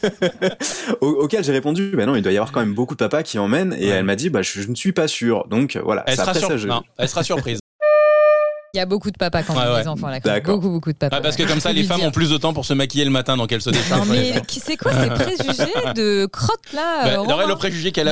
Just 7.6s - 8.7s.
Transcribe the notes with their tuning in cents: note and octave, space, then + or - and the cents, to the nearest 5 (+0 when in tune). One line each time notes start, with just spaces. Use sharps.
D5 +45